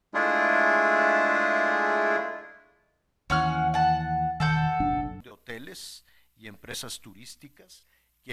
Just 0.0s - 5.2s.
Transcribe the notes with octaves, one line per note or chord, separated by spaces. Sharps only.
G#3 A3 D4 E4 F4 G#4
D#2 E3 C#4 F#5 F6
F#5 A5
E1 D#3 A4 F#5 G6
F#1 B1 D4